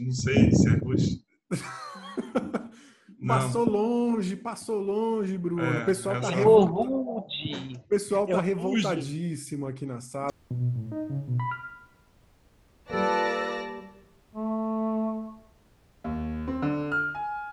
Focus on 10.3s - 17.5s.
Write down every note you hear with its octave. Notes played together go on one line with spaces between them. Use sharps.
B2
A2
D#4
C#3
B2
B5
F6
G3 A#3 F4 A4 B4 D5 A5 A#6
A3
D#2
C4
D3
F6
G#5